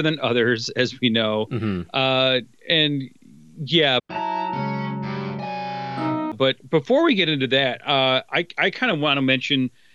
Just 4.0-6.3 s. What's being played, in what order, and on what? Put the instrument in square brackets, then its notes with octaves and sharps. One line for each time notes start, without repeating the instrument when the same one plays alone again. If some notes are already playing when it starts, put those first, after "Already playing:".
[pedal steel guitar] F#3 A5 A#5 [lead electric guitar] E4
[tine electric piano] C#3 G#3 [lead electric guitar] C#4
[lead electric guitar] G2
[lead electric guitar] C3 G#5 [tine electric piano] D5
[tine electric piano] B3 E5 E6 [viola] D#4